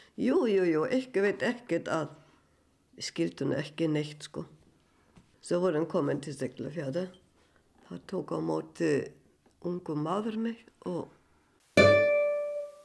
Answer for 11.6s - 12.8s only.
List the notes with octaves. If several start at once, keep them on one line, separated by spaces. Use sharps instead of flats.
D5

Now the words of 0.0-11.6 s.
jú, jú, jú, ekki veit ekkert að við skildum ekki neitt sko. Svo vorum komin til Siglufjörðu það tók á móti ungu maður mig og